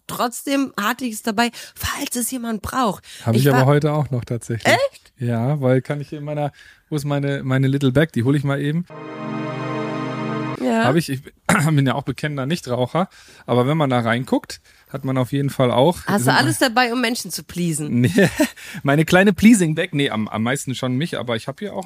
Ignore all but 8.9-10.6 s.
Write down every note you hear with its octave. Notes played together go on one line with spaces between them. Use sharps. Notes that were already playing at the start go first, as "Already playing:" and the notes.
Already playing: C3 D#3 A3 D#4 C6 D#6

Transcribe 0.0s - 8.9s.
Trotzdem hatte ich es dabei, falls es jemand braucht. Habe ich, war- aber heute auch noch tatsächlich. Echt? Ja, weil kann ich in meiner, wo ist meine, meine Little Bag, die hole ich mal eben.